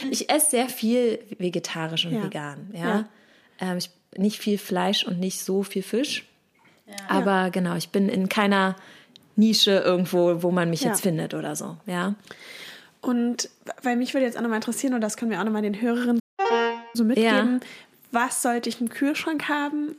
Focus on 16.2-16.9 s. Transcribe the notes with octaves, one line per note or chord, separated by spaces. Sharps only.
G4
A#4
A#3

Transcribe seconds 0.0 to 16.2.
Ich esse sehr viel vegetarisch und Ja. vegan. Ja. Ja. Ähm, ich, nicht viel Fleisch und nicht so viel Fisch. Aber genau, ich bin in keiner Nische irgendwo, wo man mich Ja. jetzt findet oder so. Ja. Und weil mich würde jetzt auch nochmal interessieren, und das können wir auch nochmal den Hörerinnen